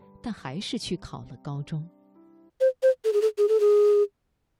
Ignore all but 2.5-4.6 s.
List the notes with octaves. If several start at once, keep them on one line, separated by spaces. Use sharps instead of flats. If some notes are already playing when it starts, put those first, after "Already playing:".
C5
C5
A4
G#4
A4
G#4
A4
G#4